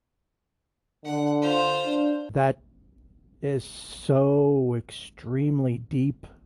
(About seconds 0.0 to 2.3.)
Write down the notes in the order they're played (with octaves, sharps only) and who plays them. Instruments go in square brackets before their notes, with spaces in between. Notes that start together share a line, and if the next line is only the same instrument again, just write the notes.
[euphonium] D3 [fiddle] F#5
[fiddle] F4 C5
[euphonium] D4